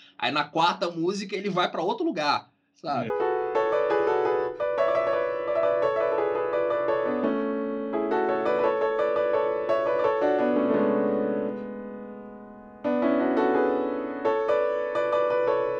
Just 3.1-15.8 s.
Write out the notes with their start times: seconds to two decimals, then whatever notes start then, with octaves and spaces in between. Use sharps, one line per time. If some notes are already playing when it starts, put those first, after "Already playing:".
Already playing: G#4 B4
3.20 F#4 A4
3.55 A4 C#5
3.72 B4 D5
3.90 G#4 B4
4.07 F#4 A4
4.25 G#4 B4
4.60 B4 D5
4.78 C#5 E5
4.88 D5
4.95 C#5 E5
5.07 C#5
5.13 B4 D5
5.48 D5
5.55 E5
5.63 B4 D5
5.82 A4 C#5
5.96 E5
6.00 B4 D5
6.12 A4
6.18 G#4 B4
6.35 G#4 B4
6.53 B4 D5
6.70 B4 D5
6.88 A4 C#5
7.05 B3 D4
7.23 A3 C#4
7.93 E4 G#4
8.11 F#4 A4
8.29 A4 C#5
8.45 B4 D5
8.59 B4
8.63 A4 C#5
8.81 A4 C#5
8.98 B4 D5
9.16 B4 D5
9.33 A4 C#5
9.69 C#5 E5
9.86 B4 D5
9.99 D5
10.04 A4 C#5
10.21 D4 F#4
10.38 B3 D4
10.56 A3 C#4
10.69 A3
10.74 G#3 B3
12.84 B3 D4
13.02 C#4 E4
13.20 D4 F#4
13.37 F#4 A4
13.54 G#4 B4
14.25 A4 C#5
14.48 B4 D5
14.95 B4 D5
15.12 B4 D5
15.30 B4 D5
15.47 A4 C#5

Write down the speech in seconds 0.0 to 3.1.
aí na quarta música ele vai para outro lugar, sabe?